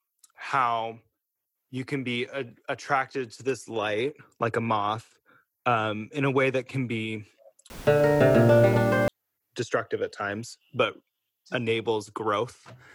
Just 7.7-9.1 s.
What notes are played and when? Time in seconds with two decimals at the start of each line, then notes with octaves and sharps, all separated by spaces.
7.87 D3
8.03 A#4
8.20 C3
8.35 A#2
8.49 D4
8.64 G3
8.76 D4
8.92 C5